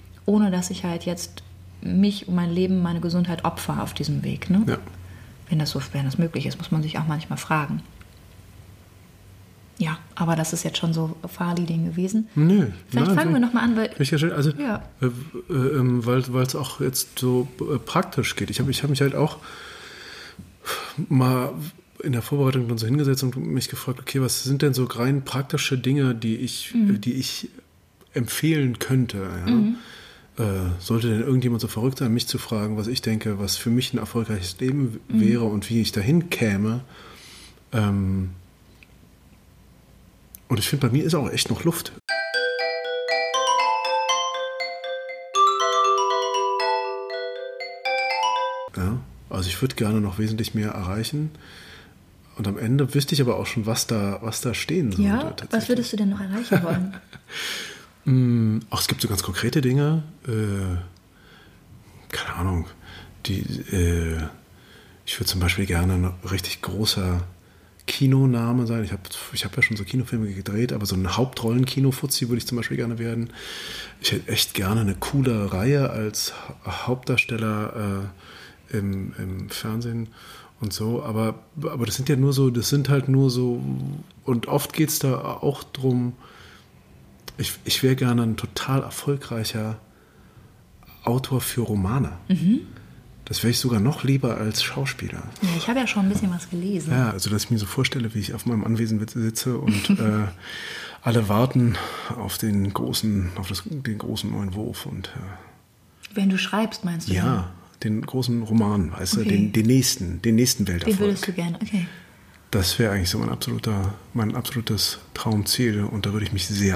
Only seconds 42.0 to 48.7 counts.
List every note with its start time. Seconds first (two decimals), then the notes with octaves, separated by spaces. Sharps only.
42.09 E5 G5 G6
42.34 B4 G6
42.59 E5 G5
42.85 B4
43.08 E5 G5
43.34 C5 C6
43.47 B5
43.59 F5 A5
43.85 C5 A5
44.09 F5 C6
44.34 C5
44.60 F5
44.84 C5
45.09 F5
45.34 G4 D6
45.47 E6
45.60 B4 E5 C6
45.73 D6
45.84 G4 D6
45.98 B5
46.10 B4 E5 C6
46.22 B5
46.34 G4 B5
46.59 B4 E5 A5
46.85 G4
47.10 B4 E5
47.36 C5
47.60 F5
47.85 C5 G5
47.98 G5
48.10 F5 A5
48.23 B5
48.36 C5